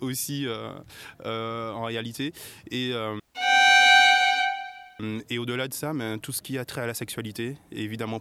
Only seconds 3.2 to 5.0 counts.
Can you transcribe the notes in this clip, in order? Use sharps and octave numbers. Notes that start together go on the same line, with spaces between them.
F#5 G5